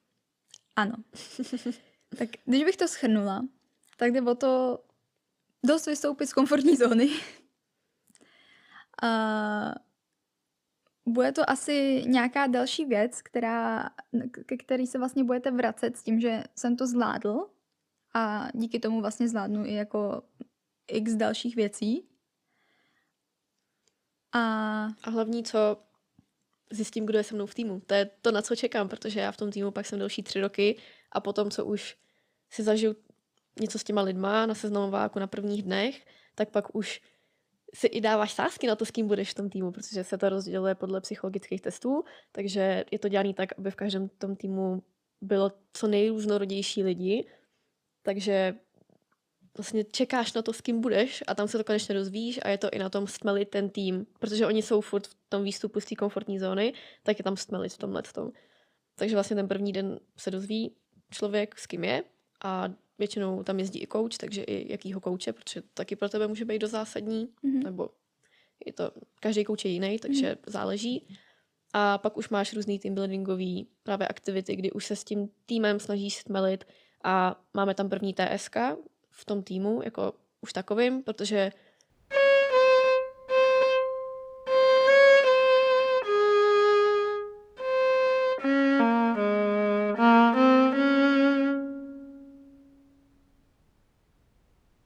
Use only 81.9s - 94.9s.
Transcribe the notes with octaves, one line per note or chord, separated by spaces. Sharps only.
C#5
C5
C5
C5
C#5
C5
G#4
C5
C#4
A#3
G#3
A#3
C4
C#4